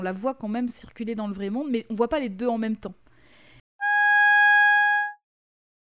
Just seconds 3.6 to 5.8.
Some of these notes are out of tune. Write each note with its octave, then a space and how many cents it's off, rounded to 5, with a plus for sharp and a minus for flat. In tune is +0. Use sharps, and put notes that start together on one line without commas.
G#5 -10